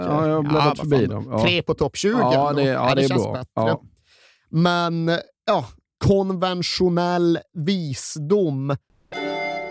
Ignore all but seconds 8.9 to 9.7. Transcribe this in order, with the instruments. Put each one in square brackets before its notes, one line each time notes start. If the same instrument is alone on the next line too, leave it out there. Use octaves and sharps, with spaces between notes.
[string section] E3 G3 D4 [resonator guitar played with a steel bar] F#3 F#4 A4 [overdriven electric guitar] F5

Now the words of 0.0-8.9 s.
Ja, jag har bläddrat vad förbi dem. Ja. Tre på topp 20. Ja, det, ja, det, är känns bra. bättre. Ja. Men ja, konventionell visdom